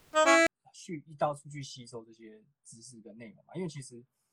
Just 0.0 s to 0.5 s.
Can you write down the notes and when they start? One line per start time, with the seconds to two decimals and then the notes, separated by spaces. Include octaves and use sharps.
0.16 D#4
0.26 C#4 E4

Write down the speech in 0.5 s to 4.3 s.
去一到处去吸收这些知识跟内容嘛，因为其实